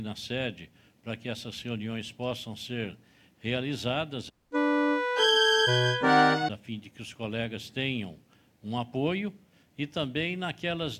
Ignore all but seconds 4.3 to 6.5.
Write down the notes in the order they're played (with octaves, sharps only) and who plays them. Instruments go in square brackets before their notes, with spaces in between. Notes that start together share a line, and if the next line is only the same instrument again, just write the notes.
[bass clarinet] D4 [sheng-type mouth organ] B4
[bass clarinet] A4 [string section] G6 G#6
[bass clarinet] B2 [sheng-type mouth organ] B4
[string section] D#3 F#5 [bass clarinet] C4 [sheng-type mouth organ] G4 A#4 D5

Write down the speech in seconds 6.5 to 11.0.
a fim de que os colegas tenham um apoio, e também naquelas